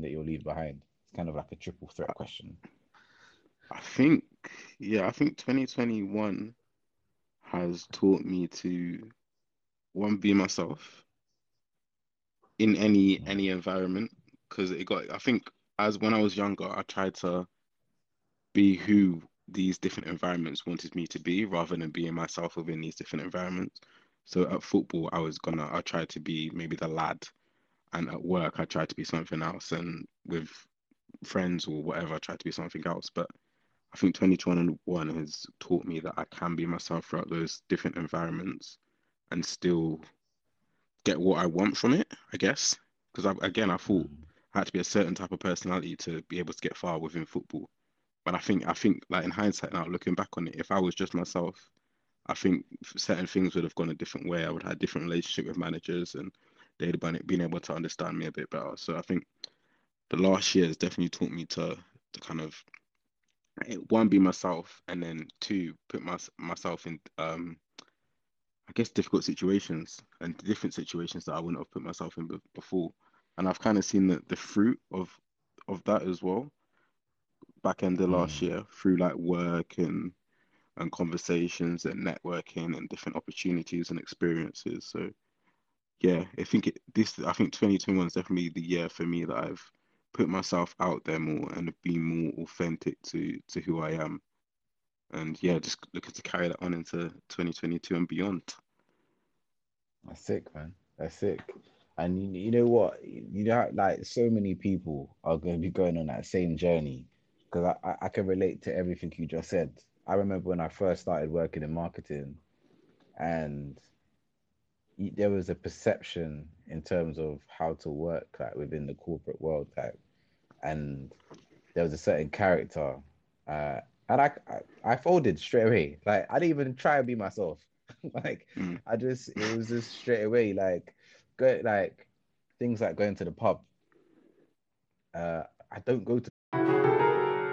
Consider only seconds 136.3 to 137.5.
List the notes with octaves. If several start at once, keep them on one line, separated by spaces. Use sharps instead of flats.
C#3 E4 F#4
C#3 F#4 G#4
C#3 G4 A4
C#3 G#4 A#4
F#3
F#3